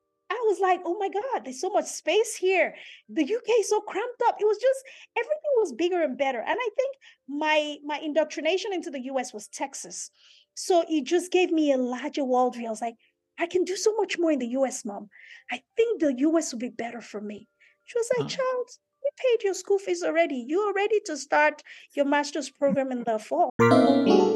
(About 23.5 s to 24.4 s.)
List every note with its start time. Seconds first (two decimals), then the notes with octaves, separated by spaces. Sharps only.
23.59 A#2 A#4 C6 D6 F6 B6
23.71 B3 C4 D#4 A#4 E5 F5
23.84 B3 C#4
24.06 G3 A3 D4 E4 F#4 G#4
24.20 A4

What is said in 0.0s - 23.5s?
I was like, oh my God, there's so much space here. The UK is so cramped up. It was just everything was bigger and better. And I think my my indoctrination into the US was Texas. So it just gave me a larger worldview. I was like, I can do so much more in the US, mom. I think the US will be better for me. She was like, child, we paid your school fees already. You're ready to start your master's program in the fall.